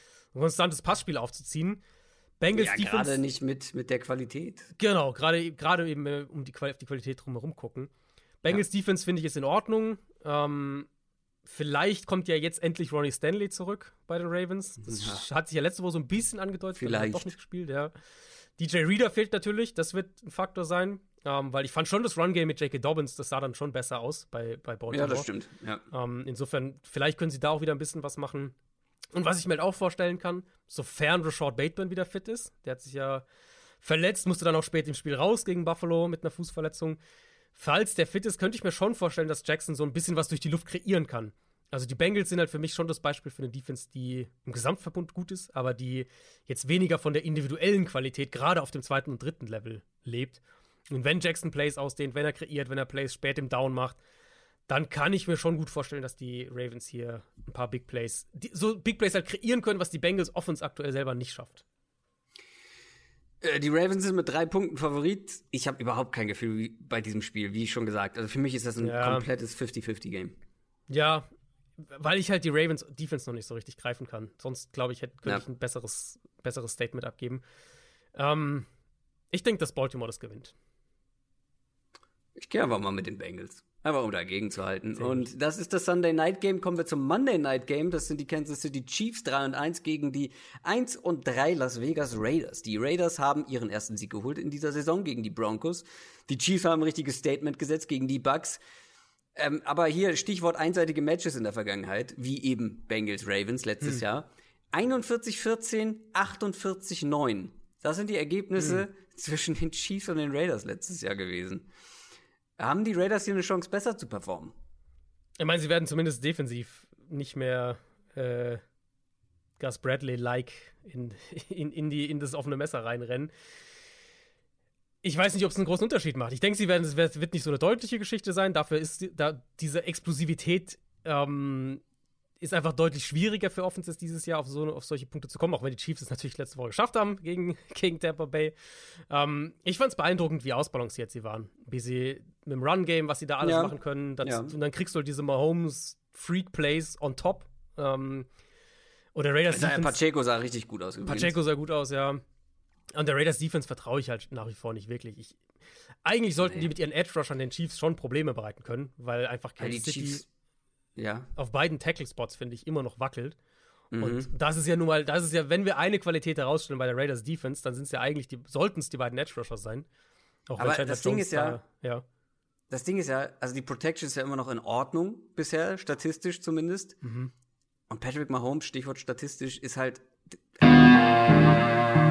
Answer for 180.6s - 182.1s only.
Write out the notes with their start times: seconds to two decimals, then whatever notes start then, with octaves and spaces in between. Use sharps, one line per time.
180.62 D#2 B2 D#3 G#3 D4 F4
180.95 A#2
181.28 D#2 D#3 G#3 D4 F4
181.95 D#3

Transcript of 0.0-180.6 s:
ein konstantes Passspiel aufzuziehen. Bengals ja, Defense. Gerade nicht mit, mit der Qualität. Genau, gerade gerade eben äh, um die, auf die Qualität drumherum gucken. Bengals ja. Defense finde ich ist in Ordnung. Ähm, Vielleicht kommt ja jetzt endlich Ronnie Stanley zurück bei den Ravens. Das ja. hat sich ja letzte Woche so ein bisschen angedeutet, vielleicht hat doch nicht gespielt, ja. DJ Reader fehlt natürlich, das wird ein Faktor sein, ähm, weil ich fand schon das Run-Game mit J.K. Dobbins, das sah dann schon besser aus bei, bei Baltimore. Ja, das stimmt, ja. Ähm, insofern, vielleicht können sie da auch wieder ein bisschen was machen. Und was ich mir halt auch vorstellen kann, sofern Rashad Bateman wieder fit ist, der hat sich ja verletzt, musste dann auch spät im Spiel raus gegen Buffalo mit einer Fußverletzung falls der fit ist, könnte ich mir schon vorstellen, dass Jackson so ein bisschen was durch die Luft kreieren kann. Also die Bengals sind halt für mich schon das Beispiel für eine Defense, die im Gesamtverbund gut ist, aber die jetzt weniger von der individuellen Qualität gerade auf dem zweiten und dritten Level lebt. Und wenn Jackson Plays ausdehnt, wenn er kreiert, wenn er Plays spät im Down macht, dann kann ich mir schon gut vorstellen, dass die Ravens hier ein paar Big Plays, die, so Big Plays halt kreieren können, was die Bengals Offense aktuell selber nicht schafft. Äh, die Ravens sind mit drei Punkten Favorit. Ich habe überhaupt kein Gefühl bei diesem Spiel, wie schon gesagt. Also für mich ist das ein ja. komplettes 50-50-Game. Ja, weil ich halt die Ravens Defense noch nicht so richtig greifen kann. Sonst, glaube ich, hätte könnte ja. ich ein besseres, besseres Statement abgeben. Ähm, ich denke, dass Baltimore das gewinnt. Ich gehe einfach mal mit den Bengals. Aber um dagegen zu halten. Und das ist das Sunday Night Game. Kommen wir zum Monday Night Game. Das sind die Kansas City Chiefs 3 und 1 gegen die 1 und 3 Las Vegas Raiders. Die Raiders haben ihren ersten Sieg geholt in dieser Saison gegen die Broncos. Die Chiefs haben ein richtiges Statement gesetzt gegen die Bucks. Ähm, aber hier Stichwort einseitige Matches in der Vergangenheit, wie eben Bengals Ravens letztes hm. Jahr. 41-14, 48-9. Das sind die Ergebnisse hm. zwischen den Chiefs und den Raiders letztes Jahr gewesen. Haben die Raiders hier eine Chance, besser zu performen? Ich meine, sie werden zumindest defensiv nicht mehr äh, Gus Bradley-like in, in, in, die, in das offene Messer reinrennen. Ich weiß nicht, ob es einen großen Unterschied macht. Ich denke, sie werden, es wird nicht so eine deutliche Geschichte sein. Dafür ist da diese Explosivität ähm, ist einfach deutlich schwieriger für Offenses dieses Jahr auf, so, auf solche Punkte zu kommen, auch wenn die Chiefs es natürlich letzte Woche geschafft haben gegen, gegen Tampa Bay. Ähm, ich fand es beeindruckend, wie ausbalanciert sie waren. Wie sie mit dem Run-Game, was sie da alles ja. machen können. Das, ja. Und dann kriegst du halt diese Mahomes-Freak-Plays on top. Ähm, oder Raiders Defense. Pacheco sah richtig gut aus. Übrigens. Pacheco sah gut aus, ja. Und der Raiders Defense vertraue ich halt nach wie vor nicht wirklich. Ich, eigentlich sollten nee. die mit ihren Edge Rushern den Chiefs schon Probleme bereiten können, weil einfach Kansas City Chiefs ja. auf beiden Tackle-Spots, finde ich, immer noch wackelt. Mhm. Und das ist ja nun mal, das ist ja, wenn wir eine Qualität herausstellen bei der Raiders Defense, dann sind es ja eigentlich die, sollten es die beiden Edge Rushers sein. Auch Aber das Ding ist ja, da, ja, das Ding ist ja, also die Protection ist ja immer noch in Ordnung bisher, statistisch zumindest. Mhm. Und Patrick Mahomes, Stichwort statistisch, ist halt,